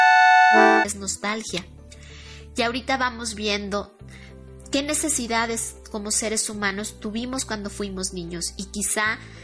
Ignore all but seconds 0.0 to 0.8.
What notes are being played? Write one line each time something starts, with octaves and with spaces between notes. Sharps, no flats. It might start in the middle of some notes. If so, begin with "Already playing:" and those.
Already playing: F#5 A5
A3 E4 G4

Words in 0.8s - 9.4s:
es nostalgia. Y ahorita vamos viendo qué necesidades como seres humanos tuvimos cuando fuimos niños y quizá